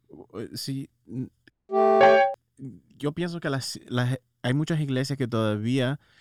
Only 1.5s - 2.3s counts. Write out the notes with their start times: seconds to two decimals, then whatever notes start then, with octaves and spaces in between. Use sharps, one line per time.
1.71 A3 G4
2.01 C#5 G5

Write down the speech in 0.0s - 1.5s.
Si,